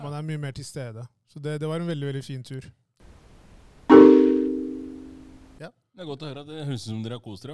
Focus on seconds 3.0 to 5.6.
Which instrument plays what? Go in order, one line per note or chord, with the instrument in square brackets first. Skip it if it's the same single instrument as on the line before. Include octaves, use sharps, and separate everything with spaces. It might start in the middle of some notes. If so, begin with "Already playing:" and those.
[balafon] C4 D#4 G4 A4 A#4